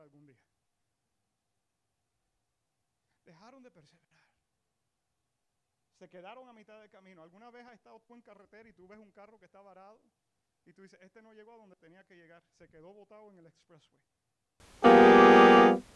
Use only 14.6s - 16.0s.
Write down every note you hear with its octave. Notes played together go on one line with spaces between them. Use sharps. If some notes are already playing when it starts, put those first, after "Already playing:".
F3 G3 A#3 B3 G4 G#4